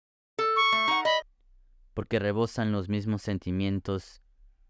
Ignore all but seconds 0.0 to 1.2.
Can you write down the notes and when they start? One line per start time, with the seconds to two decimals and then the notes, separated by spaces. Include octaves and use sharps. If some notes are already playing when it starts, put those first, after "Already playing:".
0.39 A4
0.56 C#6
0.72 A3
0.88 D#4 F#5
1.05 D#5 B5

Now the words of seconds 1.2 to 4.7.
porque rebosan los mismos sentimientos